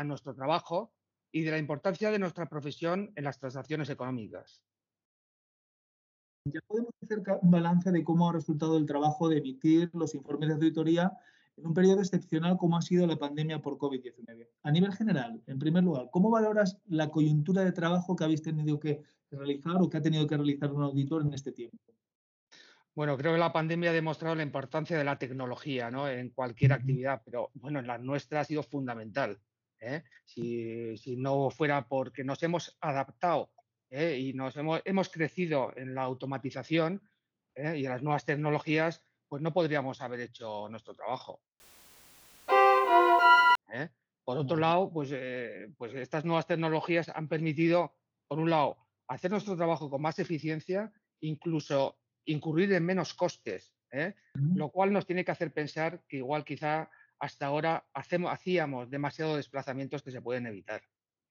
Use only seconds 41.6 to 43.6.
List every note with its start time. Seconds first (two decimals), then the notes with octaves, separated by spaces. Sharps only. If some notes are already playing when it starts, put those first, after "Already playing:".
42.48 G4 C5
42.87 F4 B4
43.21 B5 F6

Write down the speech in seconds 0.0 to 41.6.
nuestro trabajo y de la importancia de nuestra profesión en las transacciones económicas. Ya podemos hacer un balance de cómo ha resultado el trabajo de emitir los informes de auditoría en un periodo excepcional como ha sido la pandemia por COVID-19. A nivel general, en primer lugar, ¿cómo valoras la coyuntura de trabajo que habéis tenido que realizar o que ha tenido que realizar un auditor en este tiempo? Bueno, creo que la pandemia ha demostrado la importancia de la tecnología ¿no? en cualquier actividad, pero bueno, en la nuestra ha sido fundamental. ¿eh? Si, si, no fuera porque nos hemos adaptado ¿eh? y nos hemos, hemos, crecido en la automatización ¿eh? y en las nuevas tecnologías, pues no podríamos haber hecho nuestro trabajo.